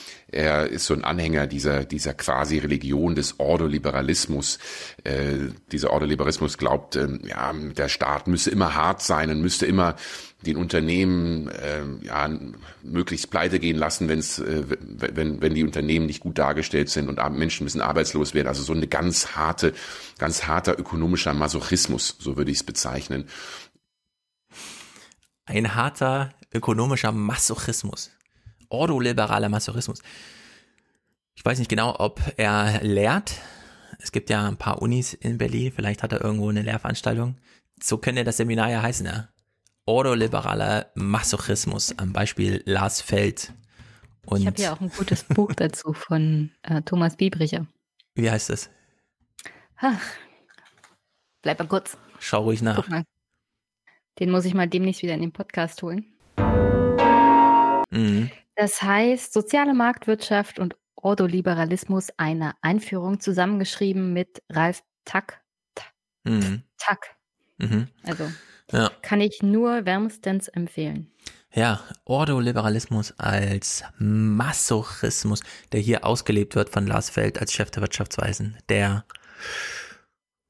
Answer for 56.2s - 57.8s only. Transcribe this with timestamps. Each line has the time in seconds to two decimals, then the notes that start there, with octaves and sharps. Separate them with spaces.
56.38 A1 E2 G2 B3
56.98 C#3 A#3 C#4 E4 G4 C#5 A#5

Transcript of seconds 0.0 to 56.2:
er ist so ein Anhänger dieser, dieser quasi Religion des Ordoliberalismus. Dieser Ordoliberalismus glaubt, äh, ja, der Staat müsse immer hart sein und müsste immer den Unternehmen äh, ja, möglichst pleite gehen lassen, wenn's, äh, wenn, wenn die Unternehmen nicht gut dargestellt sind und Menschen müssen arbeitslos werden. Also so eine ganz harte, ganz harter ökonomischer Masochismus, so würde ich es bezeichnen ein harter ökonomischer Masochismus. Ordoliberaler Masochismus. Ich weiß nicht genau, ob er lehrt. Es gibt ja ein paar Unis in Berlin. Vielleicht hat er irgendwo eine Lehrveranstaltung. So könnte das Seminar ja heißen, ja. Ordoliberaler Masochismus am Beispiel Lars Feld. Und ich habe ja auch ein gutes Buch dazu von äh, Thomas Biebricher. Wie heißt es? Bleib mal kurz. Schau ruhig nach. Den muss ich mal demnächst wieder in den Podcast holen.